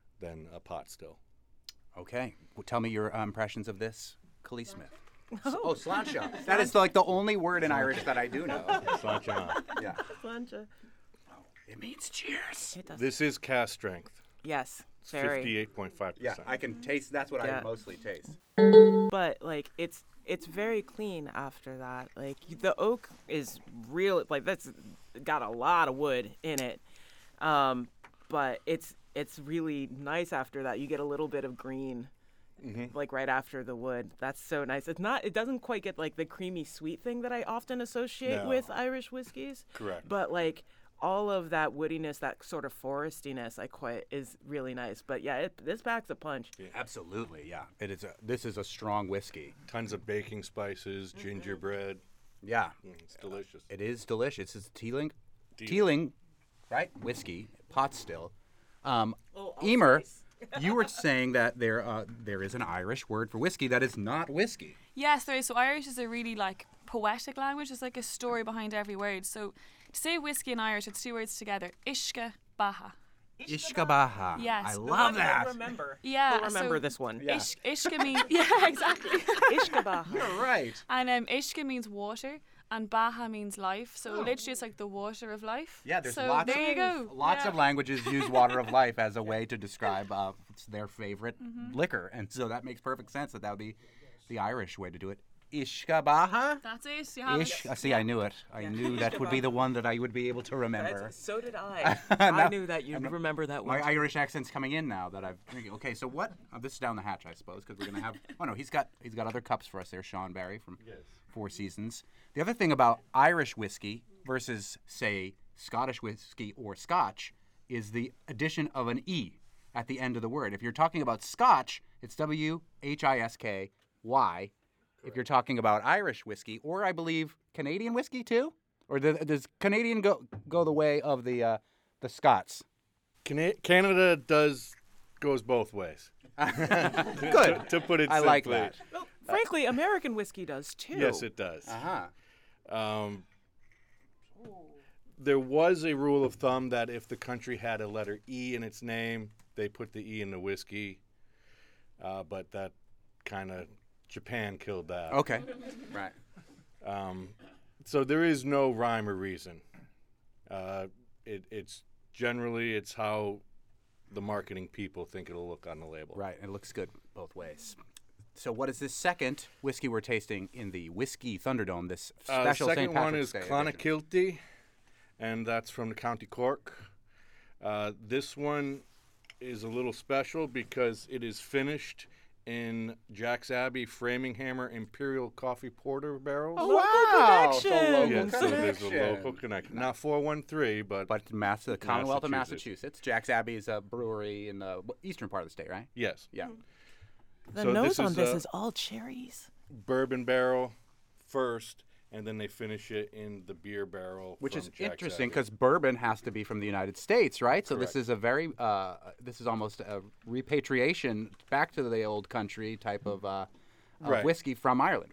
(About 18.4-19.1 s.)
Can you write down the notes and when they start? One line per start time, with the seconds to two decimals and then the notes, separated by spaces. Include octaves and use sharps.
18.58 G3 A4
18.73 G3 A4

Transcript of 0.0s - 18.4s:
than a pot still. Okay. Well, tell me your uh, impressions of this, Kaliis Smith. Oh, sláinte. That is like the only word in Irish that I do know. Sancha. Yeah. Sláinte. It means cheers. It does. this is cask strength, yes, very. 58.5%. Yeah, I can taste. That's what Yeah. I mostly taste.